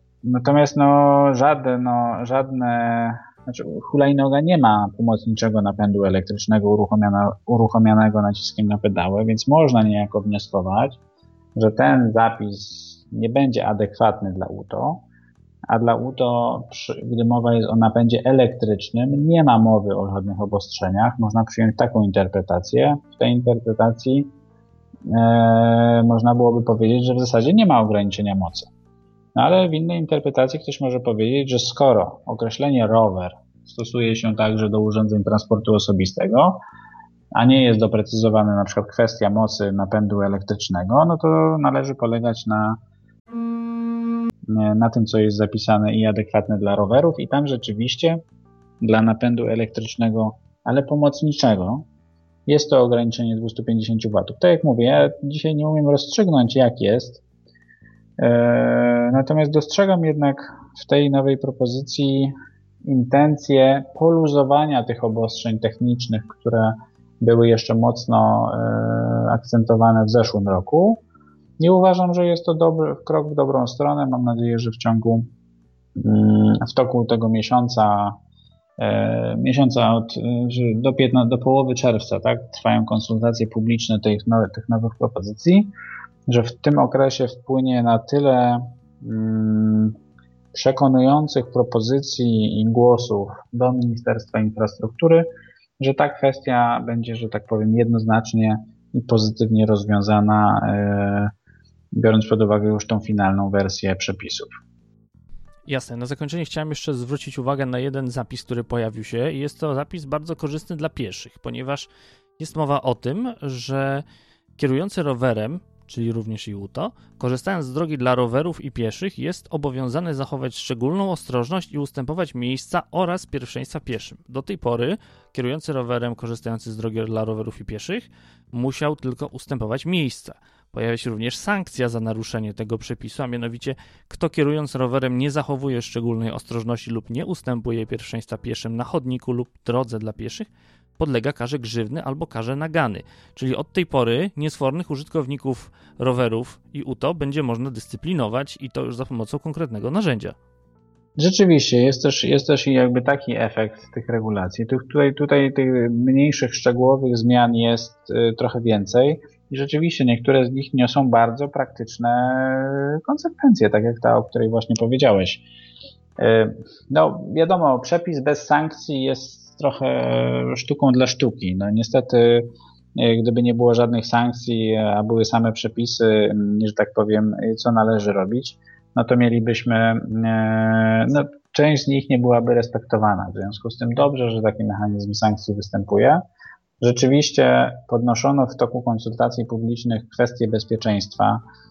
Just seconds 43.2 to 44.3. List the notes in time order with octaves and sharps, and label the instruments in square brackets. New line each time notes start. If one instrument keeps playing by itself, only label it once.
[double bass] A#3